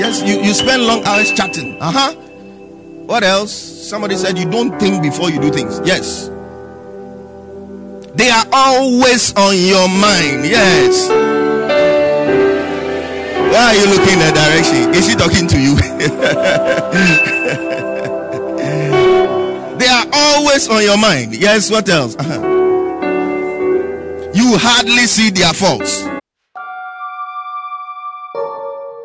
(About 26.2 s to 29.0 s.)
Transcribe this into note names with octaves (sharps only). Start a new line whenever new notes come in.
F#5 D6 F6
A#4 C#5 A5